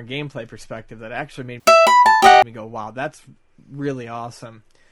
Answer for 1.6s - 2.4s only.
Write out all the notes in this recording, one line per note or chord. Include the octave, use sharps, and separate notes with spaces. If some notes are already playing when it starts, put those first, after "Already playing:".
E5
B5
A5
G4 D#5 F#5